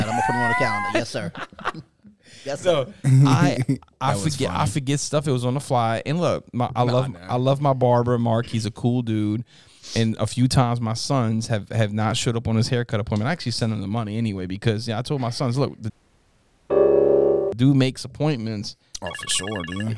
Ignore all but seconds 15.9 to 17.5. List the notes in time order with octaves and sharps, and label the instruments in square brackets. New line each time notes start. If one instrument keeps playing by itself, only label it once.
[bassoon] C#2 [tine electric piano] G4 C#5 D5